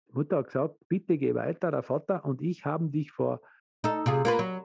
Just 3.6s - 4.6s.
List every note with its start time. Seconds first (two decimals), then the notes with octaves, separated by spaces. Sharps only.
3.84 D#4 A4
4.06 C3 F4 G#4
4.25 A#3 F4 B4
4.39 F#3